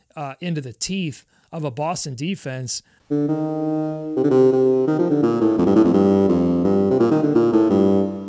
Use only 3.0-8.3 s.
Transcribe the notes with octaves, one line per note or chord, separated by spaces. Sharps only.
D3
D#3
C3
D3
C3
C3
D#3
F3
D3
A#2
A2
F2
G2
A2
F2
G2
F2
G2
C3
A#2
D#3
D3
A#2
A2
G2